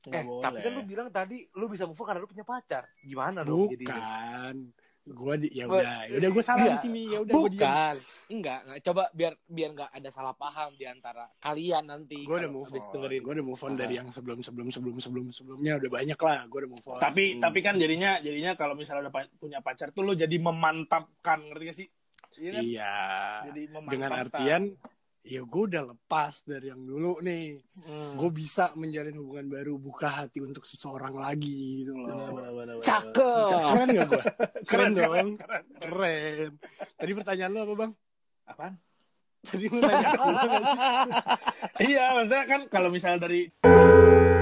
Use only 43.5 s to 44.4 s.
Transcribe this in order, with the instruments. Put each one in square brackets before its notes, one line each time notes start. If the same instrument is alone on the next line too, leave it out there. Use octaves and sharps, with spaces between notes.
[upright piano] F2 B4
G#4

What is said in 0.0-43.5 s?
Eh, tapi kan lu bilang tadi lu bisa move on karena lu punya pacar. Gimana dong jadinya? Bukan. Gue di, ya Gua- udah, ya udah gue salah Iya. di sini. Ya udah. Bukan. Enggak, enggak. Coba biar biar enggak ada salah paham di antara kalian nanti. Gue udah move on. dengerin. Gue udah move on dari yang sebelum sebelum sebelum sebelum sebelumnya udah banyak lah. Gue udah move on. tapi tapi kan jadinya jadinya kalau misalnya udah punya pacar tuh lu jadi memantapkan, ngerti gak sih? Iya kan? Iya. Jadi memantapkan. Dengan artian, ya gue udah lepas dari yang dulu nih. Hmm. Gue bisa menjalin hubungan baru, buka hati untuk seseorang lagi gitu loh. Benar-benar. Cakep. Keren gak gue? Keren, Keren, dong. keren, Keren, Tadi pertanyaan lo apa bang? Apaan? Tadi nggak sih? iya, maksudnya kan kalau misalnya dari